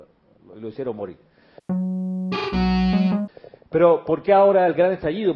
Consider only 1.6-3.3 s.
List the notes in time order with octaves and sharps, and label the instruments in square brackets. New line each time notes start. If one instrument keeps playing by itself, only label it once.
[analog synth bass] F#3
[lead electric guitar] G4 G#4
[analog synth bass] B1 [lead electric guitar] F#3
[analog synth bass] G#3
G#3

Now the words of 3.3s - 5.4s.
Pero ¿por qué ahora el gran estallido?